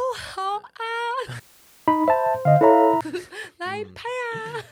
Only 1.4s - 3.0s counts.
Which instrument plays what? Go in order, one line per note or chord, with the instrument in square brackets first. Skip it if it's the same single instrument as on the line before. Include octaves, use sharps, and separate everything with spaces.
[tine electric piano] D#4 [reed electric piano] B5
[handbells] C5 [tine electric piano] E5 A5
[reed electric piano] D3 D#5 [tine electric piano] F5
[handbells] E4 E5 A#5 [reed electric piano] A4 C#5